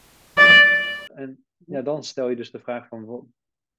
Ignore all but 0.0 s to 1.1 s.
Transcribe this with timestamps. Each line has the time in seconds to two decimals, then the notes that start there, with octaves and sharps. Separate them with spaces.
0.38 D5